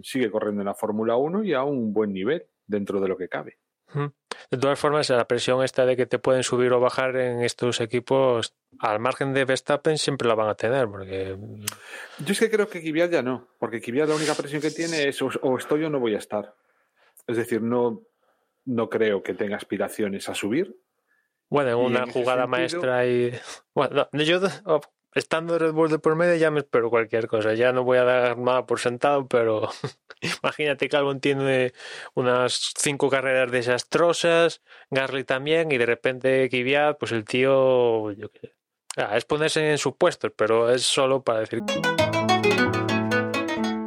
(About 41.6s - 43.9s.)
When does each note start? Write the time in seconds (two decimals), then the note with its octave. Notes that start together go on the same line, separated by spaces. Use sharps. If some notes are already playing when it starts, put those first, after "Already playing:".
Already playing: G#3
41.68 C#5
41.75 E3
41.84 B4
41.98 A2 D#4
42.13 E4
42.20 A3
42.29 F#4
42.43 F#3 G#4
42.51 C#4
42.58 B3
42.66 A2
42.73 B3
42.88 A3 C#4
43.11 B3 B4
43.34 C#4 E4
43.48 D#4
43.57 A3
43.64 F#4